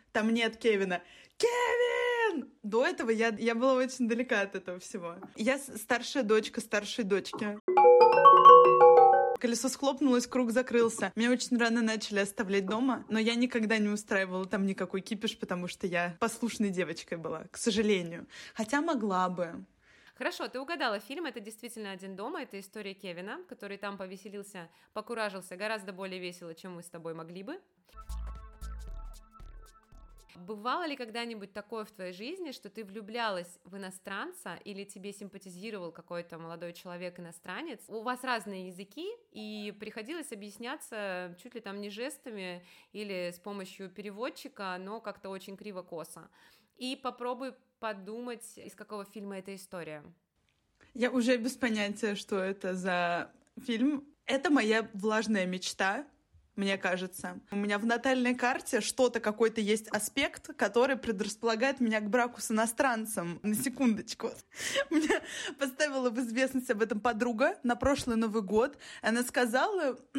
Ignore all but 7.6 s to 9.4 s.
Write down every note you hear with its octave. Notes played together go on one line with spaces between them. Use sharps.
F#4
G#5
B4
A#4 A5
B5
C#5
C#6
F#4 C6
C#6
B4 C6
F#4 B5
B4 G#5
A#4 G5
C#5